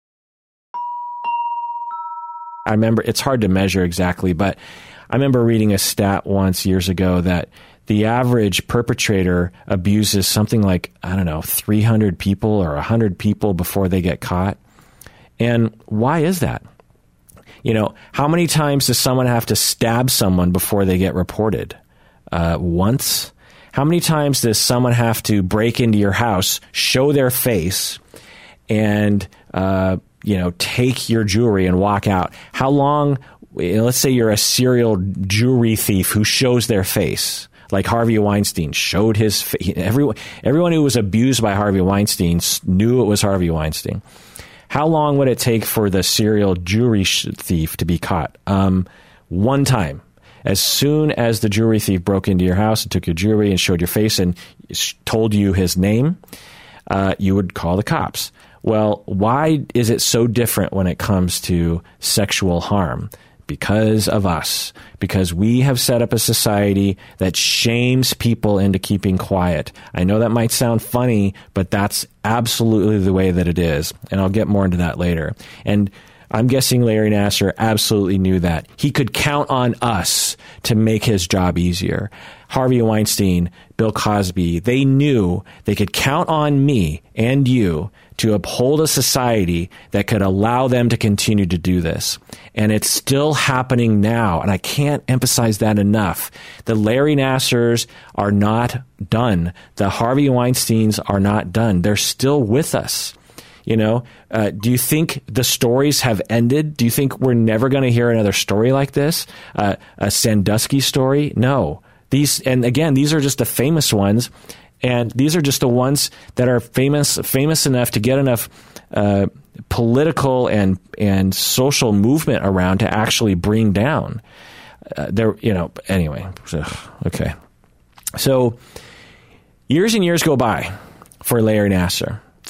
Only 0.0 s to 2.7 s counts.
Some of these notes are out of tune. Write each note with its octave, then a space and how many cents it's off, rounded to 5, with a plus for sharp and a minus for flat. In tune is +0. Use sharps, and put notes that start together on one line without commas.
B5 -40
A#5 +30
E6 +5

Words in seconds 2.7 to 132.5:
I remember it's hard to measure exactly, but I remember reading a stat once years ago that the average perpetrator abuses something like, I don't know, 300 people or 100 people before they get caught. And why is that? You know, how many times does someone have to stab someone before they get reported? Uh, once. How many times does someone have to break into your house, show their face, and uh, you know take your jewelry and walk out? How long? Let's say you're a serial jewelry thief who shows their face like Harvey Weinstein showed his face. Everyone, everyone who was abused by Harvey Weinstein knew it was Harvey Weinstein. How long would it take for the serial jewelry thief to be caught? Um, one time. As soon as the jewelry thief broke into your house and took your jewelry and showed your face and told you his name, uh, you would call the cops. Well, why is it so different when it comes to sexual harm? because of us, because we have set up a society that shames people into keeping quiet. I know that might sound funny, but that's absolutely the way that it is. And I'll get more into that later. And I'm guessing Larry Nassar absolutely knew that. He could count on us to make his job easier. Harvey Weinstein, Bill Cosby, they knew they could count on me and you to uphold a society that could allow them to continue to do this. And it's still happening now. And I can't emphasize that enough. The Larry Nassars are not done. The Harvey Weinsteins are not done. They're still with us. You know, uh, do you think the stories have ended? Do you think we're never going to hear another story like this? Uh, a Sandusky story? No. These, and again, these are just the famous ones and these are just the ones that are famous famous enough to get enough uh, political and and social movement around to actually bring down. Uh, there, you know. Anyway, okay. So years and years go by for Larry Nassar